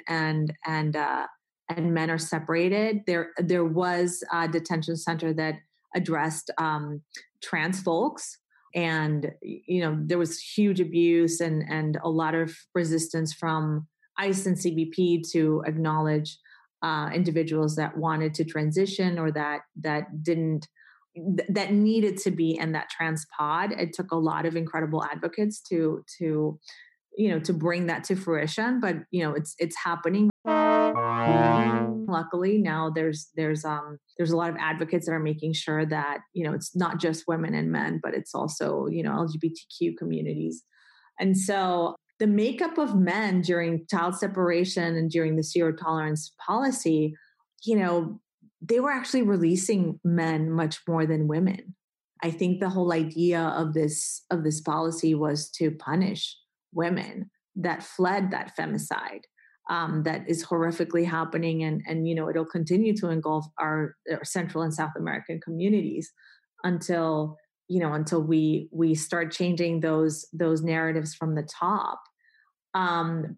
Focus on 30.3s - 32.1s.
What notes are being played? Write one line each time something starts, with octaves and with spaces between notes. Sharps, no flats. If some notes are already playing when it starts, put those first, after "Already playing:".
A3 D#4
A#2 C#6
D#3 E4 F4
A3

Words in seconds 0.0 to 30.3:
and and uh, and men are separated. There there was a detention center that addressed um, trans folks and you know there was huge abuse and and a lot of resistance from ICE and CBP to acknowledge uh, individuals that wanted to transition or that that didn't that needed to be in that trans pod. It took a lot of incredible advocates to to you know to bring that to fruition but you know it's it's happening